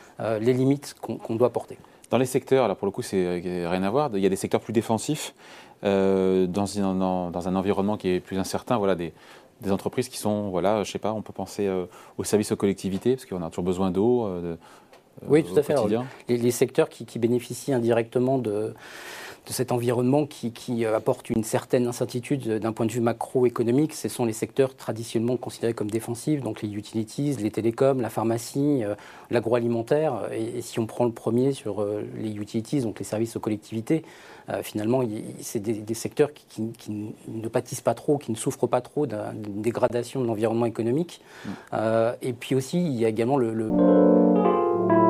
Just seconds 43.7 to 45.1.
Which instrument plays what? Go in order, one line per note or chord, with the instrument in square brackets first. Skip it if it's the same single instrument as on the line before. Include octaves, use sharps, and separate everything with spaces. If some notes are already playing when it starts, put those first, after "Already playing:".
Already playing: [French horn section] F#3 A#3 D4
[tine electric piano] A#4 C5
A4 B4
G#4
F4 G4
[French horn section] A2 F#3 A3
[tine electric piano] E4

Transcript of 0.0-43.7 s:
les limites qu'on doit porter. Dans les secteurs, là pour le coup c'est rien à voir, il y a des secteurs plus défensifs euh, dans, un, dans, un environnement qui est plus incertain, voilà, des, des entreprises qui sont, voilà, je sais pas, on peut penser euh, aux services aux collectivités, parce qu'on a toujours besoin d'eau. Euh, oui, tout à fait. les, les, secteurs qui, qui, bénéficient indirectement de, de cet environnement qui, qui, apporte une certaine incertitude d'un point de vue macroéconomique, ce sont les secteurs traditionnellement considérés comme défensifs, donc les utilities, les télécoms, la pharmacie, l'agroalimentaire. Et, et, si on prend le premier sur les utilities, donc les services aux collectivités, euh, finalement, c'est des, secteurs qui, ne pâtissent pas trop, qui ne souffrent pas trop d'une dégradation de l'environnement économique. Mm. Euh, et puis aussi, il y a également le,